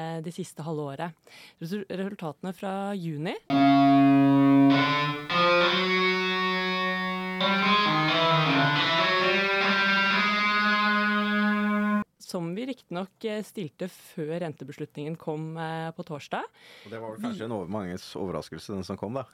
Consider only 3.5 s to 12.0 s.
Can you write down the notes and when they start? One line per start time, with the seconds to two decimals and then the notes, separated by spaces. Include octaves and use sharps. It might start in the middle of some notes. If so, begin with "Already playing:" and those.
Already playing: C#3
4.71 D3
5.31 F3
5.61 F#3
7.40 G3
7.63 G#3
7.86 D#3
8.08 E3
8.31 D#3
8.45 C#3
8.53 D3
8.75 E3
8.98 F#3
9.20 G3
9.61 G#3
9.65 G3
10.10 G#3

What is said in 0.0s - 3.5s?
det siste halve året. Resultatene fra juni,